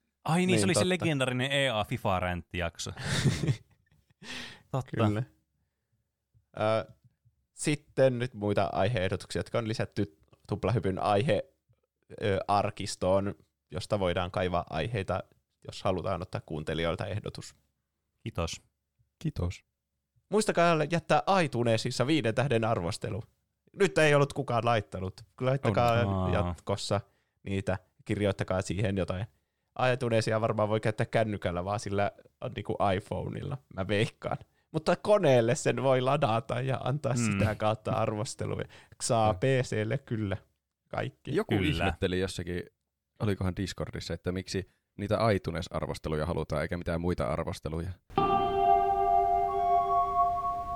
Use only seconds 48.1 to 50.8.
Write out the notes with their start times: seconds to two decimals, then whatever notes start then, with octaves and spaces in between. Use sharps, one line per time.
48.18 G4 F5
49.49 C#6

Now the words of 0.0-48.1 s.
Ai niin, niin se oli totta. se legendarinen EA FIFA-ränttijakso. totta. Kyllä. Ö, sitten nyt muita aiheehdotuksia, jotka on lisätty tuplahypyn aihearkistoon, josta voidaan kaivaa aiheita, jos halutaan ottaa kuuntelijoilta ehdotus. Kiitos. Kiitos. Muistakaa jättää iTunesissa viiden tähden arvostelu. Nyt ei ollut kukaan laittanut. Laittakaa on. jatkossa niitä, kirjoittakaa siihen jotain. iTunesia varmaan voi käyttää kännykällä vaan sillä niin kuin iPhoneilla, mä veikkaan. Mutta koneelle sen voi ladata ja antaa mm. sitä kautta arvosteluja. Saa PClle kyllä kaikki. Joku kyllä. ihmetteli jossakin, olikohan Discordissa, että miksi niitä iTunes-arvosteluja halutaan eikä mitään muita arvosteluja.